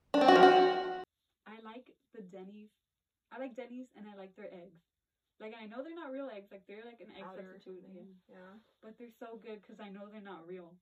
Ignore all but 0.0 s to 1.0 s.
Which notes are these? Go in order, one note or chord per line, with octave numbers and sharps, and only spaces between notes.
D4
C4
F#4
F3
F#4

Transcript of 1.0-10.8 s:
I like the Denny's. I like Denny's and I like their eggs. Like I know they're not real eggs. Like they're like an egg or substitute, yeah. Yeah. but they're so good because I know they're not real.